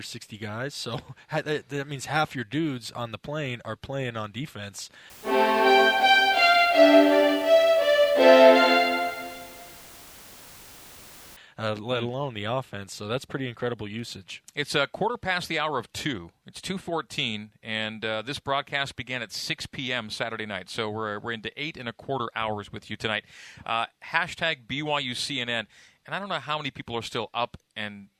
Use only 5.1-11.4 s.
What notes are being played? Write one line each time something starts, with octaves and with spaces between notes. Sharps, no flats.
A3 C4 G4
G5
G5
F5
D4 G4 E5
D5
E5
D5
C4 F4 A4 E5
F5